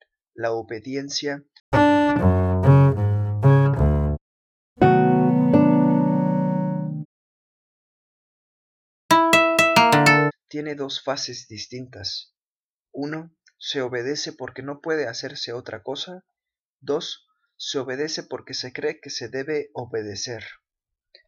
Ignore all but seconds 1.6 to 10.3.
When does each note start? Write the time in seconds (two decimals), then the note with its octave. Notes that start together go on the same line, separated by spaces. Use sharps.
1.73 D4
2.18 F#2
2.63 C#3
2.95 G#2
3.42 C#3
3.76 D2
4.82 C3 D#3 F#3 A3 B3 F#4
5.54 D4
9.11 E4
9.33 E5
9.59 E5
9.76 A#3
9.92 D3
10.06 A4